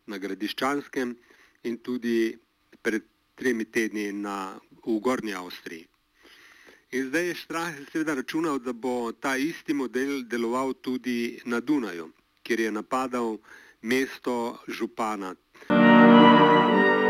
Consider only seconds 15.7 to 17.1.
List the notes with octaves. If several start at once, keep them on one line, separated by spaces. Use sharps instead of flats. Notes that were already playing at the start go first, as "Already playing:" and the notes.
Already playing: D#3 F#3 A#3 D4
A#5
B5
B5
D3 G3 B3 A#5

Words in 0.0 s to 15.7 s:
na Gradiščanskem in tudi pred tremi tedni na, v Gornji Avstriji. In zdaj je Štrah seveda računal, da bo ta isti model deloval tudi na Dunaju, kjer je napadal mesto župana.